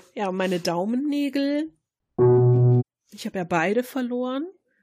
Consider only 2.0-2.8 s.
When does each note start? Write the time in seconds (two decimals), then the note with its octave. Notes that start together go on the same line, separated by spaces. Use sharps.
2.18 B2 F#4
2.37 B2
2.56 B2